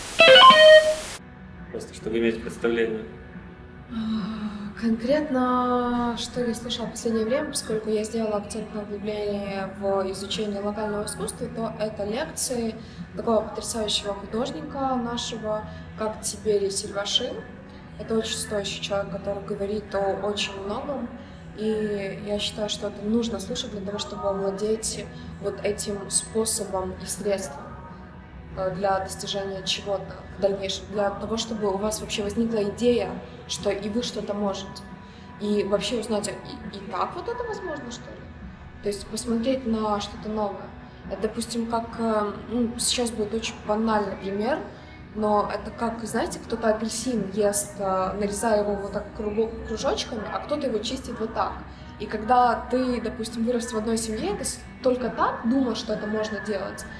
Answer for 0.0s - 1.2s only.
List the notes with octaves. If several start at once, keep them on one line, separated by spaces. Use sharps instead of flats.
E5
C5
F#5
C6
D#5